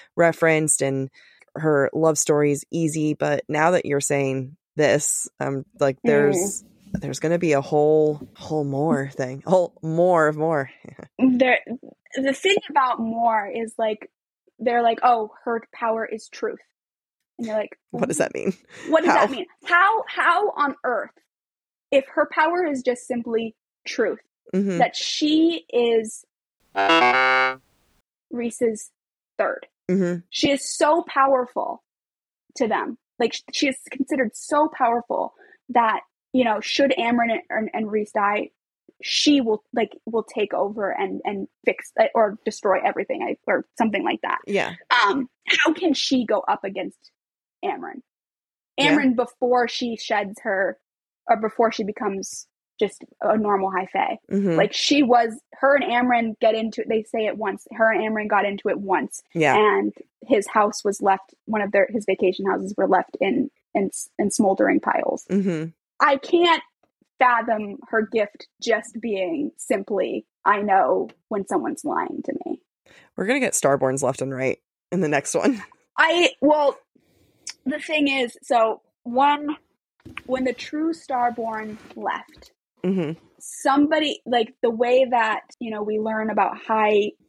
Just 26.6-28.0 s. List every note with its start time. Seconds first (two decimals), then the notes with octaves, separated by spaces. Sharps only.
26.76 G2
26.88 E3
27.00 B2
27.12 C3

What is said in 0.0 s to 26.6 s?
referenced and her love story is easy. But now that you're saying this, um, like there's there's gonna be a whole whole Mor thing, whole more of Mor. there the thing about Mor is like they're like, oh, her power is truth. And you're like, What does that mean? What does How? that mean? How how on earth, if her power is just simply truth, hmm that she is